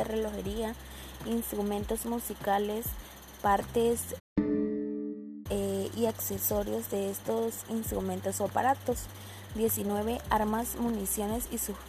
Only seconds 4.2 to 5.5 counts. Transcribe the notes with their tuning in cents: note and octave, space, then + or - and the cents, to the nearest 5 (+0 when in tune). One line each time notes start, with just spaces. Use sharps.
G#3 +45 D4 +0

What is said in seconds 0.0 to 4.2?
relojería, instrumentos musicales, partes